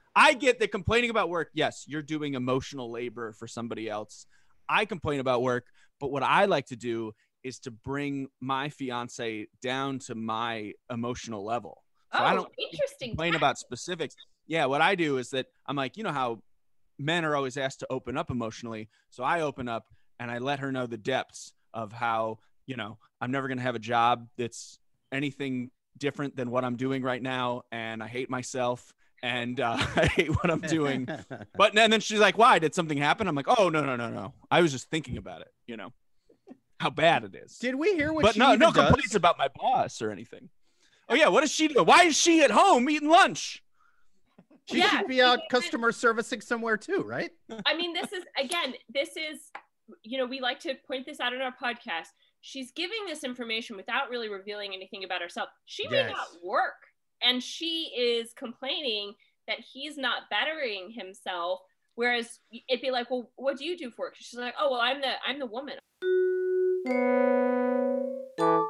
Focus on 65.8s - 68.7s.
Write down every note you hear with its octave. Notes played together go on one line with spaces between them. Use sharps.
F#4
B3 C5 C#5
E3 A4 A5 D6